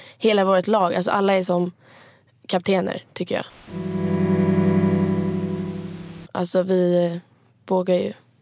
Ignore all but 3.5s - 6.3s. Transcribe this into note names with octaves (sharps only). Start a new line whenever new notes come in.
G2 E3 F#3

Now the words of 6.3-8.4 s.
Alltså vi vågar ju